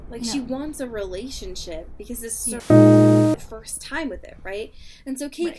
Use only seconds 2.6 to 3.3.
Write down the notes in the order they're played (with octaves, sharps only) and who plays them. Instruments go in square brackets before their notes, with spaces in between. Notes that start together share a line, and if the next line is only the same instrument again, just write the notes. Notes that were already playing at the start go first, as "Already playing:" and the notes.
[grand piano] A#2 G#3 D#4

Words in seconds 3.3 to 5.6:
her first time with it, right? And so Kate Right.